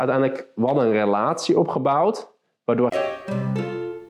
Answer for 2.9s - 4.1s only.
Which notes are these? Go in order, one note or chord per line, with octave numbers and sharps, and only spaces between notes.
G4 C#5 D#5 E5
C3 G3
F4 A4